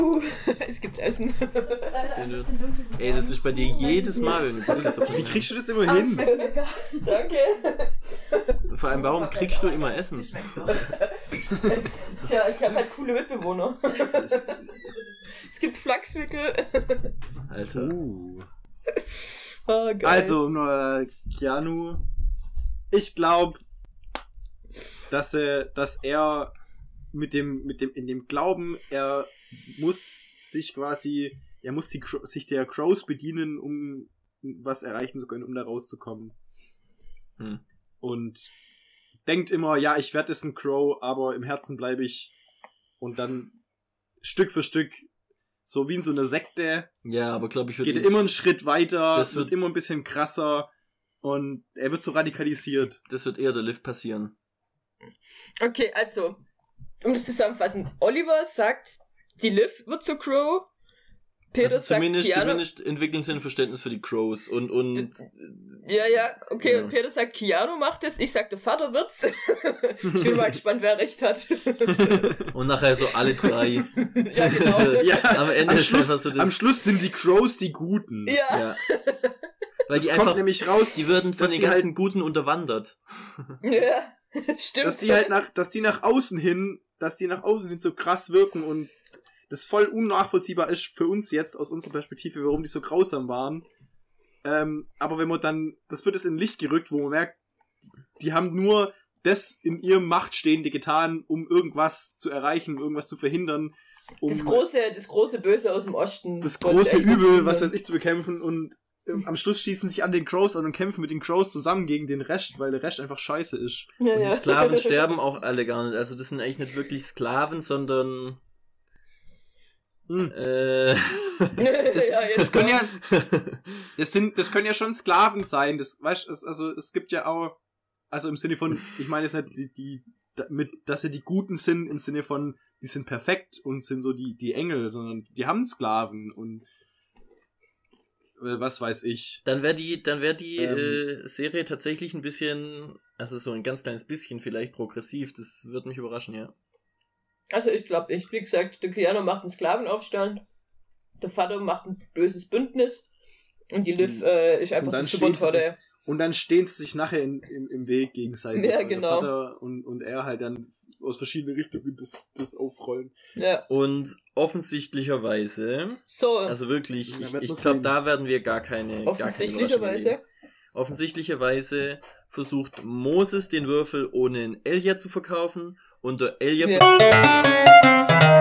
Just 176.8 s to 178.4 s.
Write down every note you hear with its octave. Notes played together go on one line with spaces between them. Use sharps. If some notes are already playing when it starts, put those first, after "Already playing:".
F#4
A3
A2
D4
C#4
F5
C4
E3
D#3